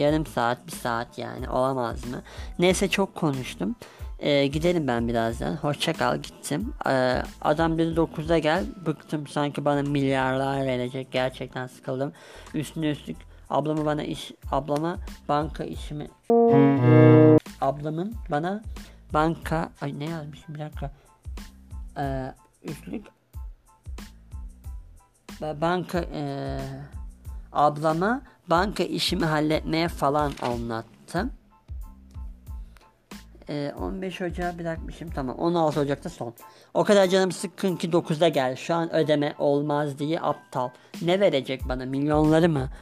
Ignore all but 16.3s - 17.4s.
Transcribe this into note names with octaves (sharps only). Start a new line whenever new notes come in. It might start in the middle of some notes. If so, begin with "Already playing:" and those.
Already playing: A#3
C#3
B2 D#3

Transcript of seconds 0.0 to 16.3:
Yarım saat, bir saat yani. Olamaz mı? Neyse çok konuştum. Ee, gidelim ben birazdan. Hoşça kal gittim. Ee, adam dedi 9'da gel. Bıktım sanki bana milyarlar verecek. Gerçekten sıkıldım. Üstüne üstlük ablamı bana iş ablama banka işimi